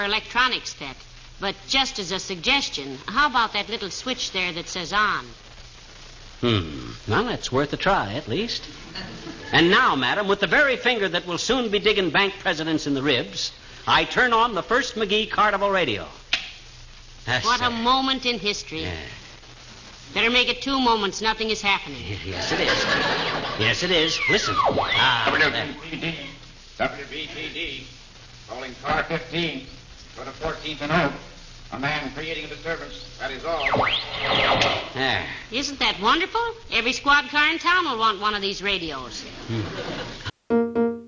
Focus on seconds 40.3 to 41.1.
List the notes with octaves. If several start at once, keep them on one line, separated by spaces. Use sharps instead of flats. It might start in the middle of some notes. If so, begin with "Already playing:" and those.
A#3
A#3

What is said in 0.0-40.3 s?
electronics, Pet. But just as a suggestion, how about that little switch there that says on? Hmm. Well, that's worth a try, at least. And now, madam, with the very finger that will soon be digging bank presidents in the ribs, I turn on the first McGee Cartable radio. That's What a it. moment in history. Yeah. Better make it two moments. Nothing is happening. Yes, it is. Yes, it is. Listen. Ah, there. WVPD. WVPD. Calling car 15. Go to 14th and Oak. A man creating a disturbance. That is all. There. Isn't that wonderful? Every squad car in town will want one of these radios. Hmm.